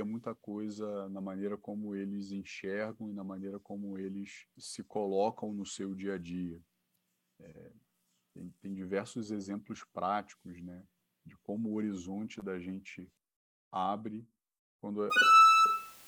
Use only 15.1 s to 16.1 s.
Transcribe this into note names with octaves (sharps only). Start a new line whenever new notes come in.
D#6
F#6
E6